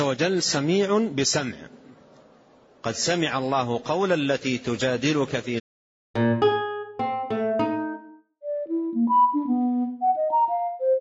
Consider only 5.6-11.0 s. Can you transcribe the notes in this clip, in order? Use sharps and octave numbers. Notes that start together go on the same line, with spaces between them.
A#2
G#4
C4
A3
D#4
D5
E4
A#3
B5
D4
B3
F#5
D#5
A#5
F5
C5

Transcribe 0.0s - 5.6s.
وجل سميع بسمع. قد سمع الله قول التي تجادلك في